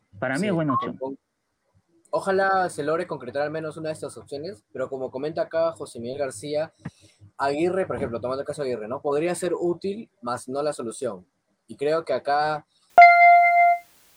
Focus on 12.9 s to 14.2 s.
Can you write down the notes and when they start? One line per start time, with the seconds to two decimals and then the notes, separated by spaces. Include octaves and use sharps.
12.98 F5 C7